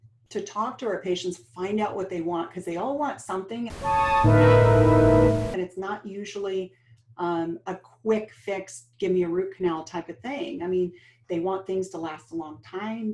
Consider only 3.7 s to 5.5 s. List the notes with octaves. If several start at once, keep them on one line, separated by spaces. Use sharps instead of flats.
C#5 A5 D#6
G1 A2 D#4 A#4 B4 E5